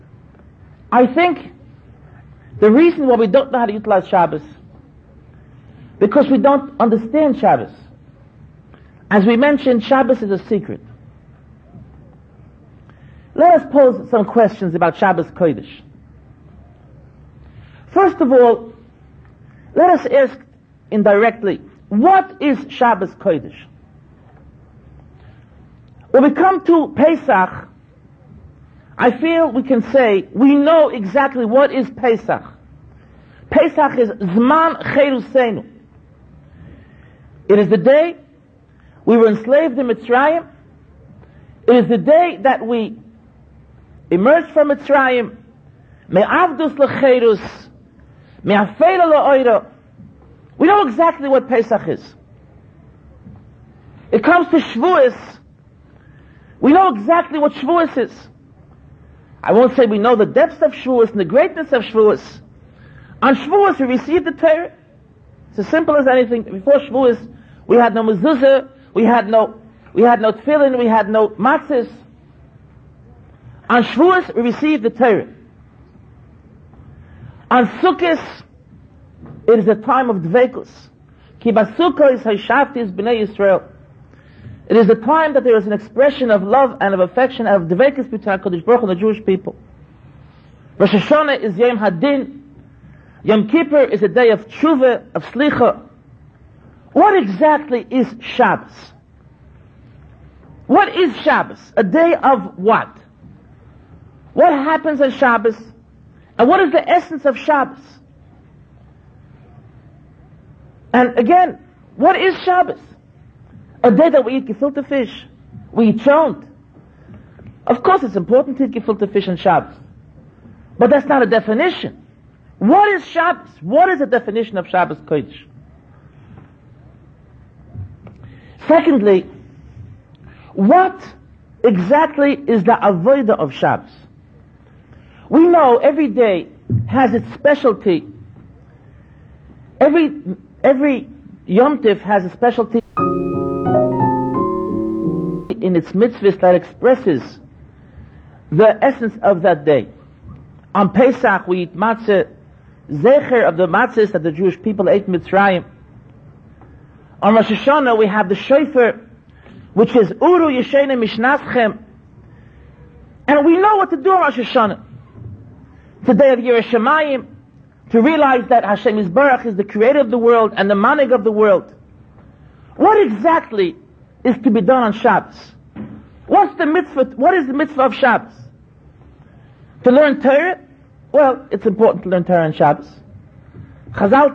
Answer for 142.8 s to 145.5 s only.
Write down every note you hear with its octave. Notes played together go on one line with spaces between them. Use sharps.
F#2 C#3 F3 D#6
F#2 C#3 F3
C#2 C3 F#3 F#5
D#5
A#5
C#2 C3 F#3 A5
A2 F#3 C6
A2 F#3
F2 D#3 F#3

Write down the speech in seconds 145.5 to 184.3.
in its mitzvahs that expresses the essence of that day. On Pesach we eat matzah, zecher of the matzahs that the Jewish people ate Mitzrayim. On Rosh Hashanah we have the shofar which is Uru Yeshene Mishnatchem. And we know what to do on Rosh Hashanah. Today of Yerushalayim, to realize that Hashem Yisbarach is the creator of the world and the manig of the world. What exactly is to be done on Shabbos? What's the mitzvah, what is the mitzvah of Shabbos? To learn Torah? Well, it's important to learn Torah on Shabbos. Chazal